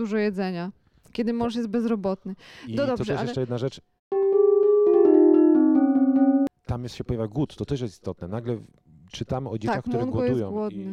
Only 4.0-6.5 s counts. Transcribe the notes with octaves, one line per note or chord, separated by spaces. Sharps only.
G4
G4
G#4
G#4
F4
G4
D#4
F4
D#4
C4
C#4
C4
C#4